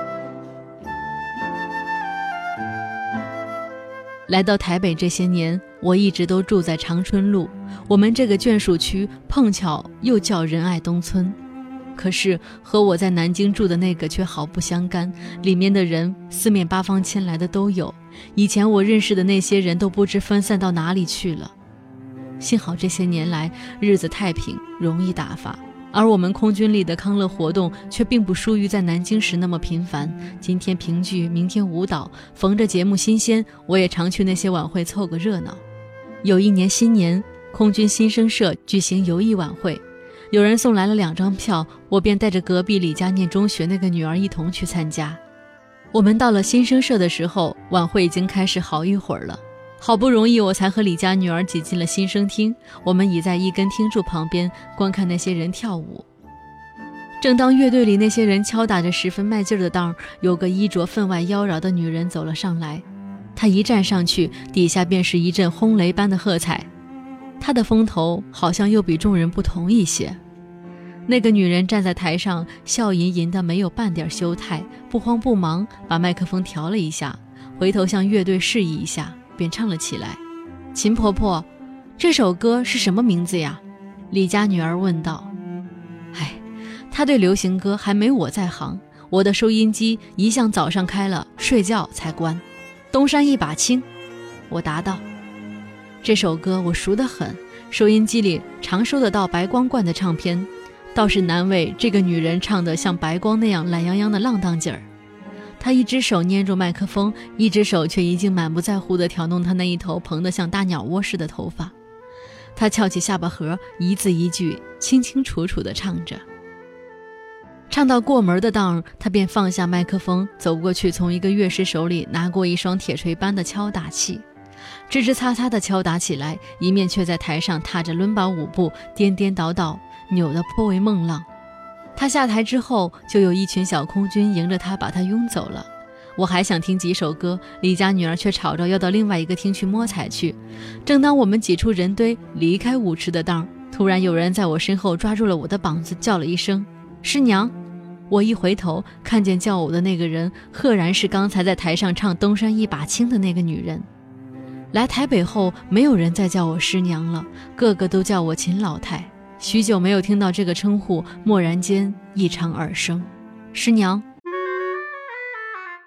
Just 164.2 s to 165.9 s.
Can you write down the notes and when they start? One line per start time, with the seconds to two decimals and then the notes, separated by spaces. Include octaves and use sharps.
164.26 F4
164.32 F#4 C#5
164.46 C5
164.59 C#5
164.73 D5
164.93 C#5
165.09 A#4
165.14 B4
165.34 A4
165.55 F#4
165.65 F4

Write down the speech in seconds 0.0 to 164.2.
来到台北这些年，我一直都住在长春路。我们这个眷属区碰巧又叫仁爱东村，可是和我在南京住的那个却毫不相干。里面的人四面八方迁来的都有，以前我认识的那些人都不知分散到哪里去了。幸好这些年来日子太平，容易打发，而我们空军里的康乐活动却并不输于在南京时那么频繁。今天评剧，明天舞蹈，逢着节目新鲜，我也常去那些晚会凑个热闹。有一年新年，空军新生社举行游艺晚会，有人送来了两张票，我便带着隔壁李家念中学那个女儿一同去参加。我们到了新生社的时候，晚会已经开始好一会儿了。好不容易，我才和李家女儿挤进了新生厅。我们倚在一根厅柱旁边，观看那些人跳舞。正当乐队里那些人敲打着十分卖劲儿的当，有个衣着分外妖娆的女人走了上来。她一站上去，底下便是一阵轰雷般的喝彩。她的风头好像又比众人不同一些。那个女人站在台上，笑吟吟的，没有半点羞态，不慌不忙，把麦克风调了一下，回头向乐队示意一下。便唱了起来。秦婆婆，这首歌是什么名字呀？李家女儿问道。哎，她对流行歌还没我在行。我的收音机一向早上开了，睡觉才关。东山一把青，我答道。这首歌我熟得很，收音机里常收得到白光灌的唱片，倒是难为这个女人唱得像白光那样懒洋洋的浪荡劲儿。他一只手捏住麦克风，一只手却已经满不在乎地挑弄他那一头蓬得像大鸟窝似的头发。他翘起下巴颏，一字一句清清楚楚地唱着。唱到过门的当，他便放下麦克风，走过去，从一个乐师手里拿过一双铁锤般的敲打器，吱吱擦擦地敲打起来，一面却在台上踏着伦巴舞步，颠颠倒倒，扭得颇为梦浪。他下台之后，就有一群小空军迎着他，把他拥走了。我还想听几首歌，李家女儿却吵着要到另外一个厅去摸彩去。正当我们挤出人堆，离开舞池的当，突然有人在我身后抓住了我的膀子，叫了一声“师娘”。我一回头，看见叫我的那个人，赫然是刚才在台上唱《东山一把青》的那个女人。来台北后，没有人再叫我师娘了，个个都叫我秦老太。许久没有听到这个称呼，蓦然间一场耳生。师娘，